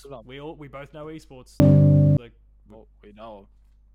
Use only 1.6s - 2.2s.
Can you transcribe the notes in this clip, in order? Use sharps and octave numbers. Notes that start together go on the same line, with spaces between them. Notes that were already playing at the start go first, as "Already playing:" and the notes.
Already playing: G2 D3 G3 C4 D4 D5